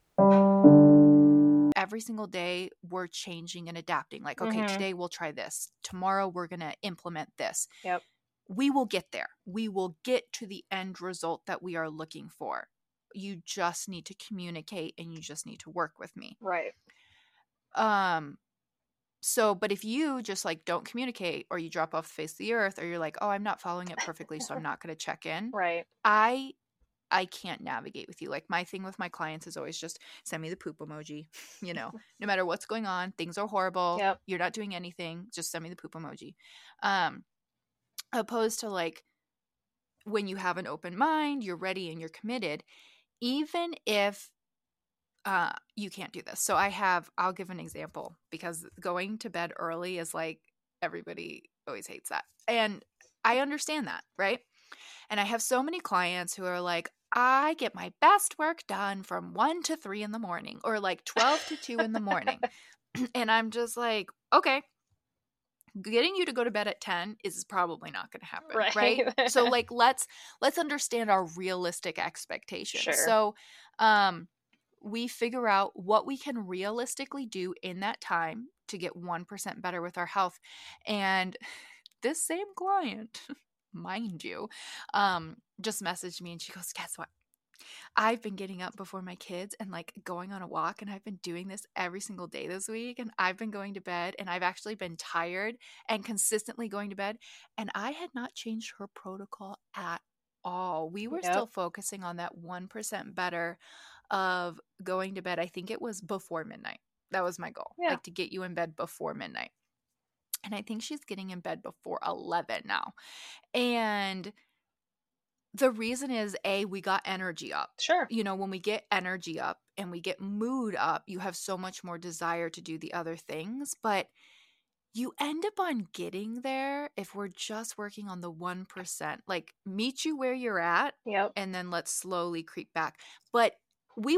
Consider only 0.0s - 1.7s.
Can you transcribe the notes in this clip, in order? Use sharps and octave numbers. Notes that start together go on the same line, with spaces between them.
G3
D3